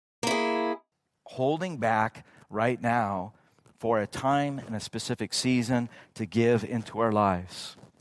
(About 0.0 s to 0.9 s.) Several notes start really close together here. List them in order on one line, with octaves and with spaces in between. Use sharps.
A#3 E4 G#4